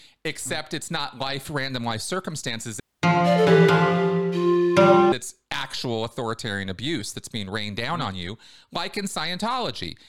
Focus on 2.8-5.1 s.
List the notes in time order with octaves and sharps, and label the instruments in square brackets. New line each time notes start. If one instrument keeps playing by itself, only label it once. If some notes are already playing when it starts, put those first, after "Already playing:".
[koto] F3
[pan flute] D5
A4
[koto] E3 [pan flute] G4
[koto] F3
[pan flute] F4
[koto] G3